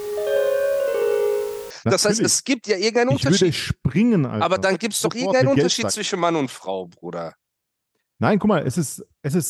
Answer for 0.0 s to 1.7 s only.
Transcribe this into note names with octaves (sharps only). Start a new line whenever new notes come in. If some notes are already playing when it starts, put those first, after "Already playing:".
Already playing: G#4
D#5
C#5
C5
C#5
C5
C5
A#4
G#4
A#4